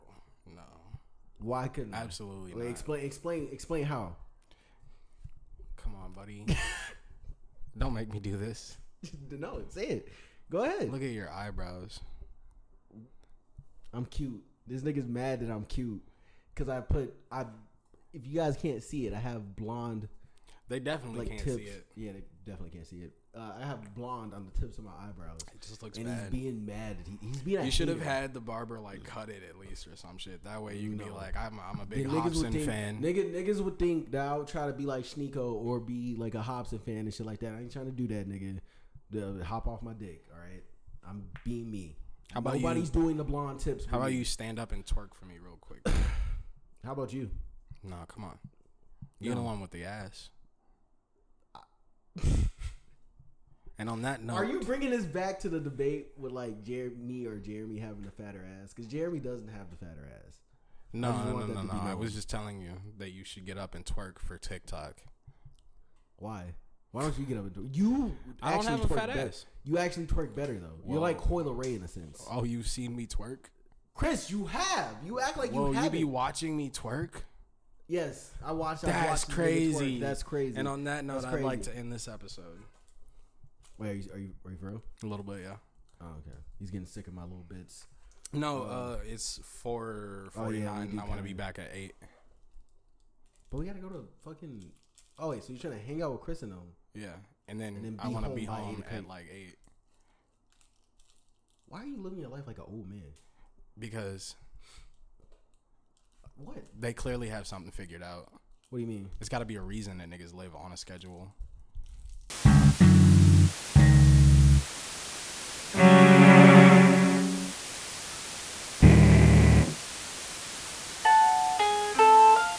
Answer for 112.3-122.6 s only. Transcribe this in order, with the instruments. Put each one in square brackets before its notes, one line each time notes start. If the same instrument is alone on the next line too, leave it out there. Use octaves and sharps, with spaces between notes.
[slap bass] G1 C#2 G2
F#2 D3 E3 F#3
C#2 D#3
[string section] C#3 F#3 G3
[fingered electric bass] D2 A2 D#3 G3
[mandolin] F#5 A5
G#4
C4 A4
F5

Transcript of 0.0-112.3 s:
No. Why couldn't I? Absolutely Wait, not. explain, explain, explain how. Come on, buddy. Don't make me do this. no, say it. Go ahead. Look at your eyebrows. I'm cute. This nigga's mad that I'm cute because I put I. If you guys can't see it, I have blonde They definitely like can't tips. see it. Yeah, they definitely can't see it. Uh, I have blonde on the tips of my eyebrows. It just looks and bad. he's being mad. He, he's being. You should have had the barber like cut it at least or some shit. That way you can be like, I'm, I'm a big niggas would Hasan think, fan. Nigga, niggas would think that I would try to be like Sneako or be like a Hasan fan and shit like that. I ain't trying to do that, nigga. The, hop off my dick, all right? I'm being me. How about Nobody's you? doing the blonde tips. How about me. you stand up and twerk for me real quick? How about you? Nah, come on. You're No. the one with the ass. and on that note, Are you bringing this back to the debate with like Jeremy or Jeremy having the fatter ass? Because Jeremy doesn't have the fatter ass. No, I no, no, no, no. I was just telling you that you should get up and twerk for TikTok. Why? Why don't you get up and do it? You I don't actually have a twerk fat better. ass. You actually twerk better though. You're like Coi Leray in a sense. Oh, you've seen me twerk? Chris, you have. You act like Well, you you haven't. be watching me twerk? yes, I watched. I That's watched niggas crazy. Twerk. That's crazy. And on that note, I'd like to end this episode. Wait, are you, are you are you for real? A little bit, yeah. Oh, okay. He's getting sick of my little bits. No, uh, it's four Oh, forty yeah, and I want to be back at eight. But we gotta go to fucking. Oh wait, so you're trying to hang out with Chris and them? Yeah, and then, And then I want to be home at like eight Why are you living your life like an old man? because What? they clearly have something figured out. What do you mean? There's got to be a reason that niggas live on a schedule.